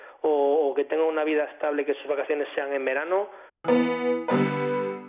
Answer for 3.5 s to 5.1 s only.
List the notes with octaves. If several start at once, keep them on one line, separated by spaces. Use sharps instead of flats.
E3 B3
D3 G3 B3 B4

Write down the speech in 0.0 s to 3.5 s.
o, que tenga una vida estable, que sus vacaciones sean en verano,